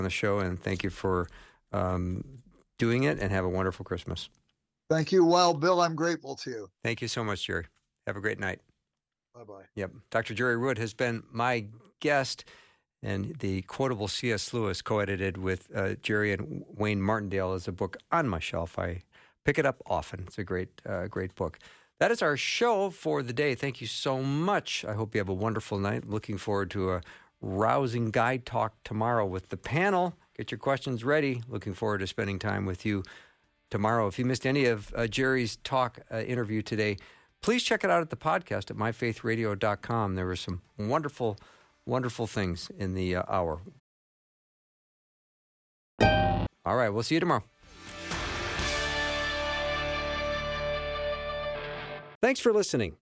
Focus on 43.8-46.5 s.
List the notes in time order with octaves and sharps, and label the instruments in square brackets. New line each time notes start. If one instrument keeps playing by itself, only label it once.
[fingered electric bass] G#1 F2 [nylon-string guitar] D#5 G5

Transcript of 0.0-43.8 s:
the show. And thank you for um, doing it and have a wonderful Christmas. Thank you. Well, Bill, I'm grateful to you. Thank you so much, Jerry. Have a great night. Bye bye. Yep. Dr. Jerry Root has been my guest. And the quotable C.S. Lewis, co edited with uh, Jerry and Wayne Martindale, is a book on my shelf. I pick it up often. It's a great, uh, great book. That is our show for the day. Thank you so much. I hope you have a wonderful night. Looking forward to a rousing guide talk tomorrow with the panel. Get your questions ready. Looking forward to spending time with you tomorrow. If you missed any of uh, Jerry's talk uh, interview today, please check it out at the podcast at myfaithradio.com. There were some wonderful, wonderful things in the uh, hour.